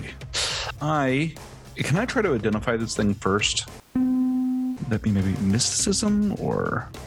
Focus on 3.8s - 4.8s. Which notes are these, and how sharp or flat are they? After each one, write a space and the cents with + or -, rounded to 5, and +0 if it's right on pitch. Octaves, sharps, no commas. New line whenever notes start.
C4 -40